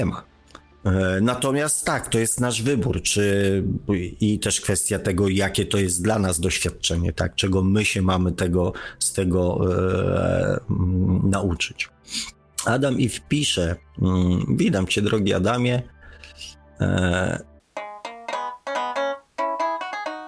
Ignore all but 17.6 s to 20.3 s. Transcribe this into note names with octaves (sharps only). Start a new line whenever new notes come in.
G#3
A#3
A#3
G#3 B3
C#4
G#3 B3
A#3 C#4
C#4 E4
E4 G#4
F#4
G#4
D#4 F#4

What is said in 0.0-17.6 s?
ma. E, natomiast tak, to jest nasz wybór, czy i też kwestia tego, jakie to jest dla nas doświadczenie, tak, czego my się mamy tego, z tego e, nauczyć. Adam i wpisze, mm, witam cię drogi Adamie, e,